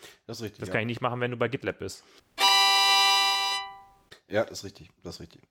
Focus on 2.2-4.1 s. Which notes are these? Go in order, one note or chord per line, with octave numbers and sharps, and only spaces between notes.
G4 B5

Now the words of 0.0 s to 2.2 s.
Das ist richtig. Das ja. kann ich nicht machen, wenn du bei GitLab bist.